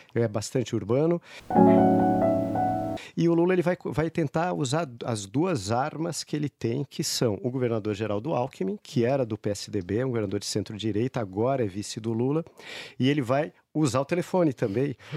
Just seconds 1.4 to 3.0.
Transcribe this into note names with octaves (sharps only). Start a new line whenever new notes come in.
F#5
A2 F#3 C#4 G#5
E5
F#5
F#5
E5
F#5